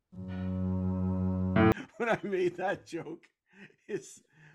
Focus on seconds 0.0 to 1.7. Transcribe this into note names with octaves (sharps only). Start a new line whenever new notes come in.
F#2
A2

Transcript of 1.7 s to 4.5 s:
when I made that joke is